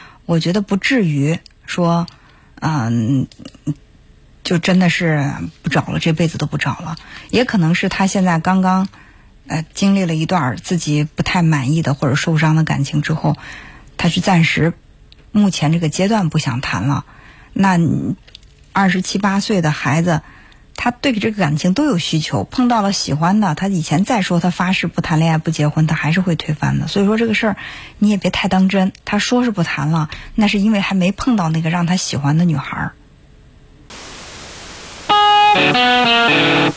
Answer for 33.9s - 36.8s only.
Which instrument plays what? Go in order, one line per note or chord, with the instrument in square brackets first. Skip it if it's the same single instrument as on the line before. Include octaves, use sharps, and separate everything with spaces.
[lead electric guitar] G#4
D3 F#3
B3
A#3
D3 E3